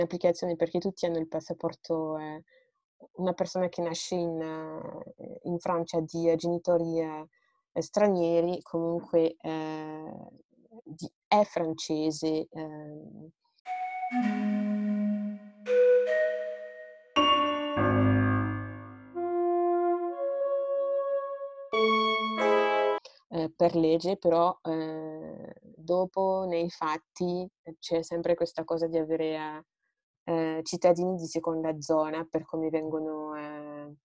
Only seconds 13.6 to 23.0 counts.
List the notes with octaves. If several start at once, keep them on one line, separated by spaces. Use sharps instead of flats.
F#5
B3
G#3
B4
D#5
D4 C#6 F7
G#1
F4
C#5
C#5
A3 C#6
E4 G#4 C5 D#5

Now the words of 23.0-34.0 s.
eh, per legge, però eh, dopo nei fatti c'è sempre questa cosa di avere cittadini di seconda zona per come vengono